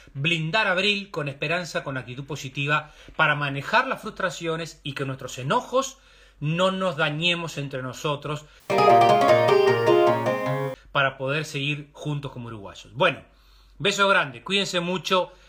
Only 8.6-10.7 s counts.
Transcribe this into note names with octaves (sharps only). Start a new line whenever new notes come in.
G3 A#3
G#4
A#2 G4
G4
G#3 F4
C#4
A#2 D#4
G#3 G4
A#2 A#4
G#3 F4
A#2 C#4
G#3 C4
C#3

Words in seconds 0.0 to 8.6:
Blindar abril con esperanza, con actitud positiva, para manejar las frustraciones y que nuestros enojos no nos dañemos entre nosotros